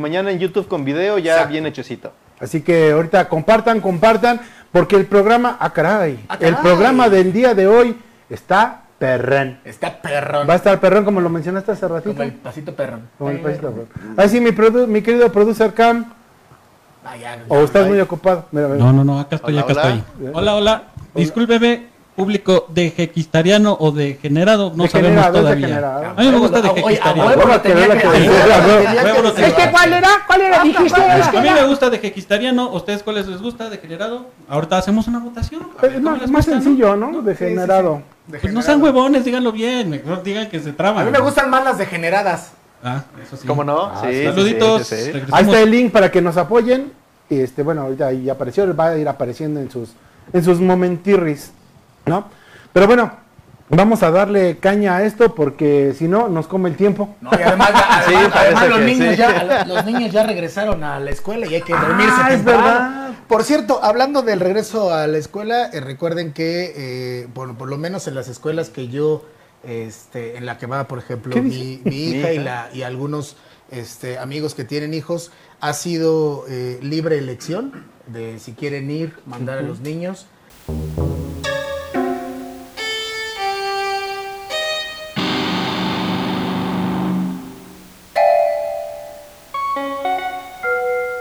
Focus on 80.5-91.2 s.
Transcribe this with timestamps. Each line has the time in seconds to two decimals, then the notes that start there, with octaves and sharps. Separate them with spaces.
80.69 D#2
80.98 E2 C#3
81.44 C#5 D5 A5 G#6 A#6
81.94 C4 F4 F#4
82.77 A4
83.38 G4
84.50 D#5
85.18 F#3 C4 D#4 G4
88.16 D5 E5 F5 G5 G#5
89.54 C#6
89.76 C#4
90.05 F#5
90.18 F#5
90.63 B4 F#5 F6 C7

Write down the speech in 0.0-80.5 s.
Mañana en YouTube con video ya Exacto. bien hechecito. Así que ahorita compartan, compartan, porque el programa, ah caray, Ah, el programa del día de hoy está perrón. Está perrón. Va a estar perrón como lo mencionaste hace ratito. Como el pasito perrón. Como el pasito perrón. Así mi, produ- mi querido producer Cam, Ah, ya, ya, o estás ya. muy ocupado. Mira, mira. No, no, no, acá estoy, Hola, acá hola. estoy. Hola, hola. Discúlpeme, público dejequistariano o degenerado, no sabemos Degenerado, es todavía. A mí me gusta Oye, a dejequistariano. huevo lo Ahora que. ¿cuál era? ¿Cuál era? Dijiste. A mí me gusta dejequistariano, ¿a ustedes cuáles les gusta degenerado? Ahorita hacemos una votación. ver Es más, ¿no? sencillo, ¿no? Degenerado. Pues no sean huevones, díganlo bien, mejor digan que se traban. A mí me gustan más las degeneradas. Ah, eso sí. ¿Cómo no? Ah, Sí, sí, Saluditos. sí, sí, sí. regresamos. Ahí está el link para que nos apoyen. Y este, bueno, ahorita ahí apareció, va a ir apareciendo en sus, en sus momentirris, ¿no? Pero bueno, vamos a darle caña a esto porque si no, nos come el tiempo. No, y además, además- Sí, parece además los, niños sí. ya, los niños ya regresaron a la escuela y hay que dormirse Ah, es temprano. verdad. Por cierto, hablando del regreso a la escuela, eh, recuerden que eh, por, por lo menos en las escuelas que yo, este, en la que va, por ejemplo, ¿Qué mi, hija y, la, y algunos este, amigos que tienen hijos, ha sido eh, libre elección de si quieren ir, mandar a los niños.